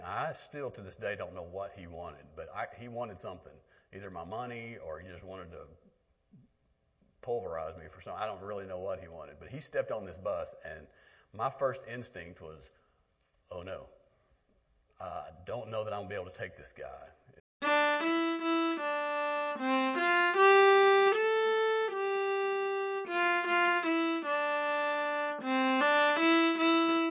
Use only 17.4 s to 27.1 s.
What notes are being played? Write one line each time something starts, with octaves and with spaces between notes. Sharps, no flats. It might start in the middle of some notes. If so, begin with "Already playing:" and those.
D4
E4
E4
D4
C4
F4
G4
A4
G4
F4
F4
E4
D4
C4
D4
E4
E4